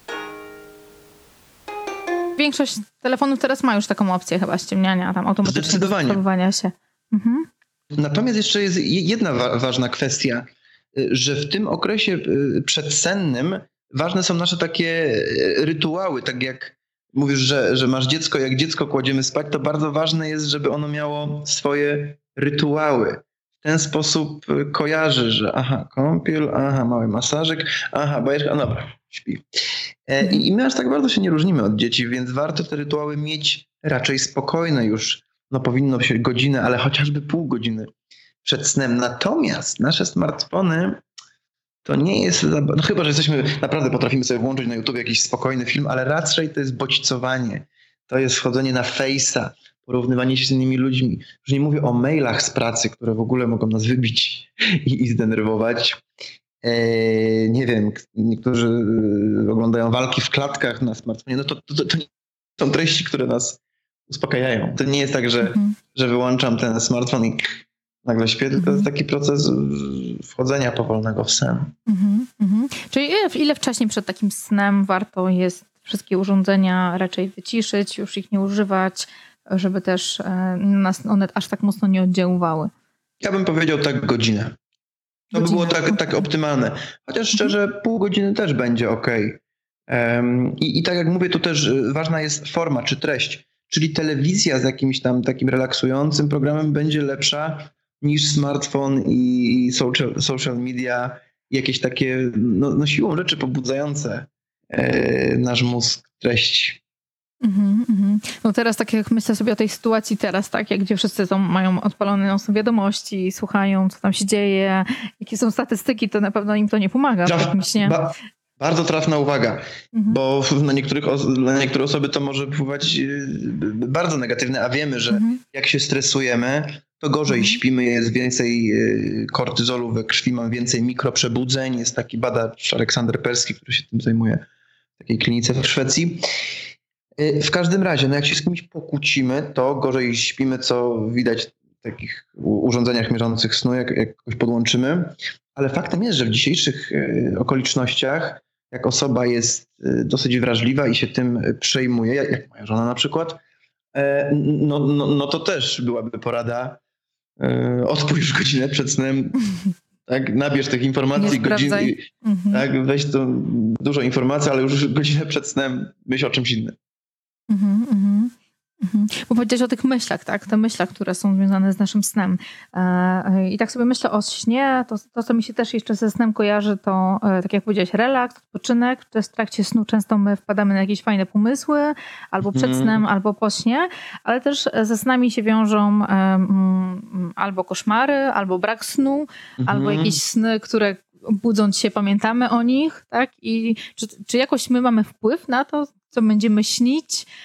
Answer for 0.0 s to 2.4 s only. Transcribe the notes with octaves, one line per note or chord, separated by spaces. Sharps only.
D#3 G#3 A#4
G#4
G4
F4